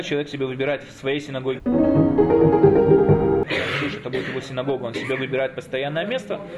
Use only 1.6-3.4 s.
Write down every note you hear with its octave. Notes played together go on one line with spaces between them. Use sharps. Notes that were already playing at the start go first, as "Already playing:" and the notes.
B3
E2 C#4
D#4
C#4
C#3 E3 D#4
E2 G#4
A#4
C#3 E3 A#4
G#4
C#2 G4
A#4
C#3 E3 G4
G#4
C#2 A#4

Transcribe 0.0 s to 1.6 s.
человек себе выбирает в своей синагоге,